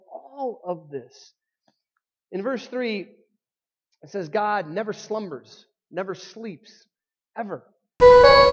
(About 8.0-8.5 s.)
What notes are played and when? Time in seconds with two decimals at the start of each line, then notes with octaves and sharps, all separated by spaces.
8.02 B4
8.24 C#5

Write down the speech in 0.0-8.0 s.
all of this. In verse 3, it says God never slumbers, never sleeps, ever.